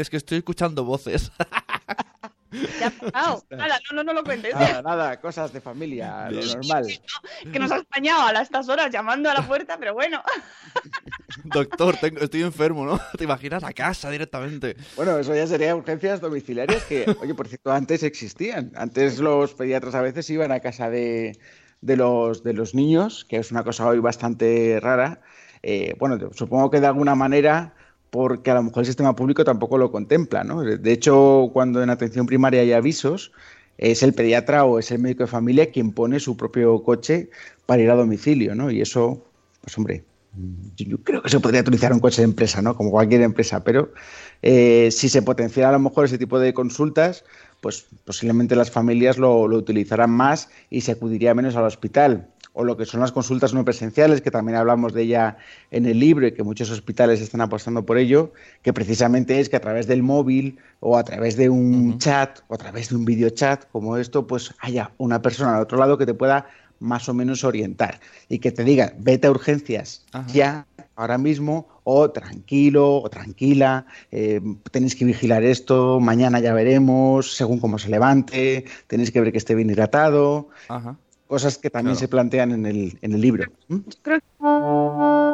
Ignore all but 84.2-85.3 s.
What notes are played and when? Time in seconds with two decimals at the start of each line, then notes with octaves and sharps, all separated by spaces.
84.43 D4
84.59 D3
84.96 D4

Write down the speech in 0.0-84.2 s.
es que estoy escuchando voces. Ya ha pasado. Hala, no, no, no lo cuentes. Nada, nada, cosas de familia, lo normal. Que nos has extrañado a estas horas llamando a la puerta, pero bueno. Doctor, tengo- estoy enfermo, ¿no? ¿Te imaginas a casa directamente? Bueno, eso ya sería urgencias domiciliarias que, oye, por cierto, antes existían. Antes los pediatras a veces iban a casa de, de los, de los niños, que es una cosa hoy bastante rara. Eh, bueno, supongo que de alguna manera, porque a lo mejor el sistema público tampoco lo contempla, ¿no? De hecho, cuando en atención primaria hay avisos, es el pediatra o es el médico de familia quien pone su propio coche para ir a domicilio, ¿no? Y eso, pues hombre, yo creo que se podría utilizar un coche de empresa, ¿no? Como cualquier empresa, pero eh, si se potenciara a lo mejor ese tipo de consultas, pues posiblemente las familias lo utilizarán más y se acudiría menos al hospital. O lo que son las consultas no presenciales, que también hablamos de ella en el libro y que muchos hospitales están apostando por ello, que precisamente es que a través del móvil o a través de un chat o a través de un videochat como esto, pues haya una persona al otro lado que te pueda más o menos orientar y que te diga, vete a urgencias Ajá. ya, ahora mismo, o tranquilo, o tranquila, eh, tenéis que vigilar esto, mañana ya veremos, según cómo se levante, tenéis que ver que esté bien hidratado, Ajá. Cosas que también Claro. se plantean en el, en el libro. ¿Mm? Creo